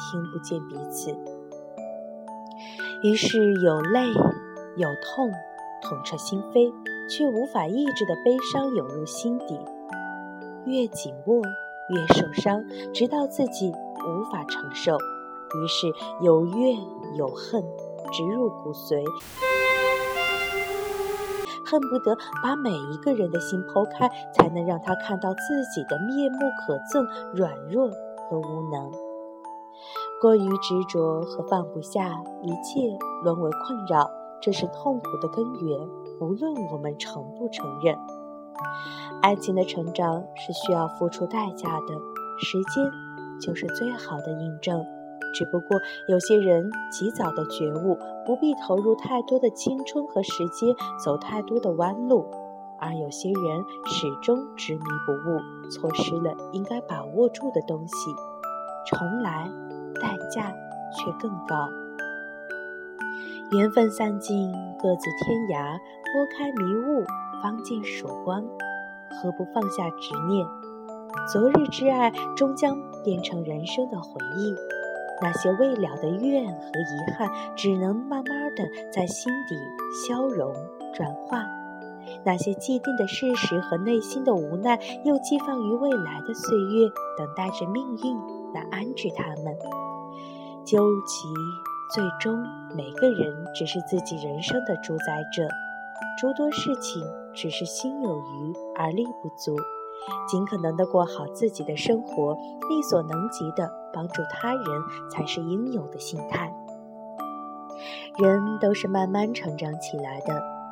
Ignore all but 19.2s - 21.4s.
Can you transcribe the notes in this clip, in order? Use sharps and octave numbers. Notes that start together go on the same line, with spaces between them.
G4 C5
F5
G#4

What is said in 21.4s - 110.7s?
恨不得把每一个人的心剖开，才能让他看到自己的面目可憎、软弱和无能。过于执着和放不下，一切沦为困扰，这是痛苦的根源。无论我们承不承认，爱情的成长是需要付出代价的，时间就是最好的印证。只不过有些人及早的觉悟，不必投入太多的青春和时间，走太多的弯路，而有些人始终执迷不悟，错失了应该把握住的东西，重来，代价却更高。缘分散尽，各自天涯，拨开迷雾，方见曙光。何不放下执念？昨日之爱终将变成人生的回忆，那些未了的怨和遗憾，只能慢慢的在心底消融转化。那些既定的事实和内心的无奈，又寄放于未来的岁月，等待着命运来安置他们。究其最终，每个人只是自己人生的主宰者，诸多事情只是心有余而力不足。尽可能的过好自己的生活，力所能及的帮助他人，才是应有的心态。人都是慢慢成长起来的，